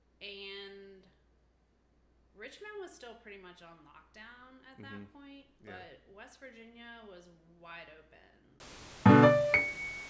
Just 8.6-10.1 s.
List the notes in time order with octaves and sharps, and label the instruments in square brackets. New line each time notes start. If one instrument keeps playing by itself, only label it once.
[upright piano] B2 D3
D5
C#7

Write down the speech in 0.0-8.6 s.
And Richmond was still pretty much on lockdown at Mhm. that point, Yeah. but West Virginia was wide open.